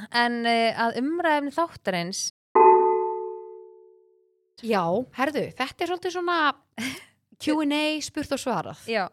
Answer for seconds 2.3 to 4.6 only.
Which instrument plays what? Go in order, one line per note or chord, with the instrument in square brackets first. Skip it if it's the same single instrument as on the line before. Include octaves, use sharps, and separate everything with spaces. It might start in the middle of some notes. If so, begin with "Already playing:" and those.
[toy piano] F#4 A4 A5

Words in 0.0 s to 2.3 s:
En uh, að umræðum þáttarins.